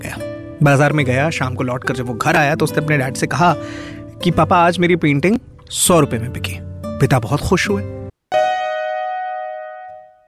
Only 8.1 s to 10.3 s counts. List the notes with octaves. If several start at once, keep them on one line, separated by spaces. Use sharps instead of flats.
D#5 F#5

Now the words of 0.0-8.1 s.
गया। बाज़ार में गया, शाम को लौट कर जब वो घर आया तो उसने अपने डैड से कहा कि, पापा, आज मेरी पेंटिंग सौ रुपए में बिकी। पिता बहुत खुश हुए,